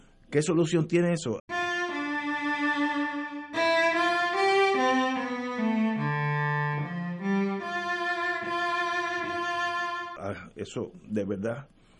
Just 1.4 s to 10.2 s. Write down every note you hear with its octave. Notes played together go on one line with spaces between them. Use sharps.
F4
D4
E4
F4
G4
C4
B3
A3
D3
F3
G3
F4
F4
F4